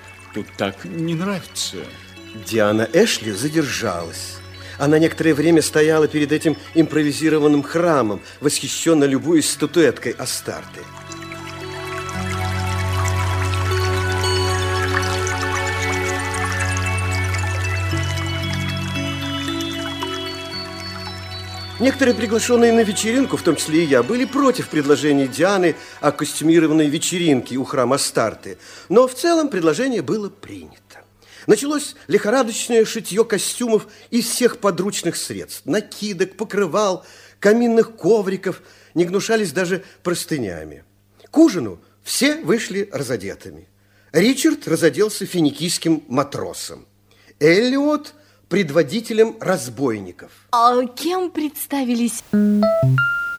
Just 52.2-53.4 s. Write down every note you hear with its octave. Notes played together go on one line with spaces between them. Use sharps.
G#3
E5
C3
F6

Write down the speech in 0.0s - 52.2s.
тут так не нравится. Диана Эшли задержалась. Она некоторое время стояла перед этим импровизированным храмом, восхищенно любуясь статуэткой Астарты. Некоторые приглашенные на вечеринку, в том числе и я, были против предложения Дианы о костюмированной вечеринке у храма Астарты. Но в целом предложение было принято. Началось лихорадочное шитье костюмов из всех подручных средств. Накидок, покрывал, каминных ковриков, не гнушались даже простынями. К ужину все вышли разодетыми. Ричард разоделся финикийским матросом. Эллиот– предводителем разбойников. А кем представились